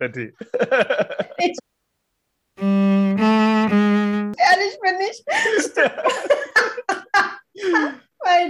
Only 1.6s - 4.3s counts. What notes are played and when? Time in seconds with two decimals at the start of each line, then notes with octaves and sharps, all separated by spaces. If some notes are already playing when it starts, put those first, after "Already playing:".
2.59 G3
3.18 A3
3.69 G#3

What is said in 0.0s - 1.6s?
Betty. ich